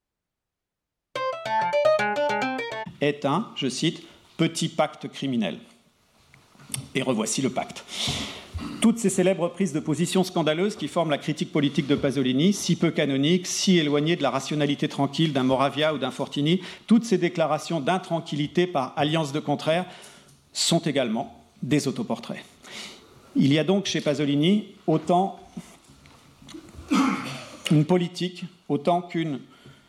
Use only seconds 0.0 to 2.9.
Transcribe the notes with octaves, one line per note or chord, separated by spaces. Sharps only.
C5
E5
A3
F3
D5
D#5
G#3
D4
G#3
C4
A#4
A3